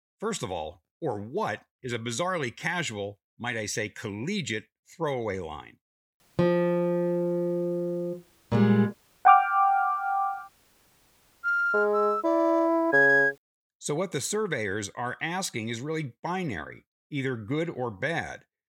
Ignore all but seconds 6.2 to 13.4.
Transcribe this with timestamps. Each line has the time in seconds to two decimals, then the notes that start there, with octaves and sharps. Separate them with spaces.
6.39 F3
8.52 A#2 G3 G#3
9.25 F#5 G5 D6 F6
11.44 F6
11.74 G#3
11.93 E6
12.24 E4 D5
12.93 C#3 G#6